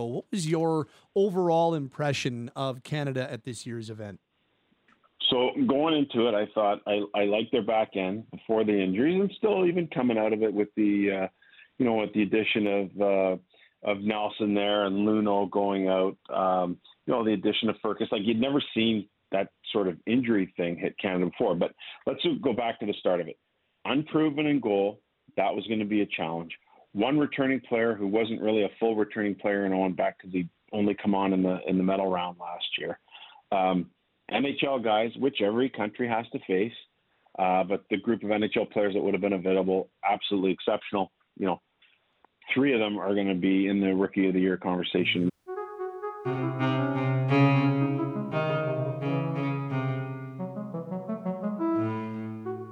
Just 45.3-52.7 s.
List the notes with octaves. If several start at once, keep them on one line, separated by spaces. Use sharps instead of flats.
F#4
G#4
F#4
G#4
C3 F#4
E4
C3 D#4
C#4
C3
C#3
C4
C#4
D#4
E4
G#3
C3 D#3
C#3
C3
C3
C#3
C#3 E3
C#3
C3
F#3
G#3
E3
F#3
A3
F#3
G#3
E4
A2
F#4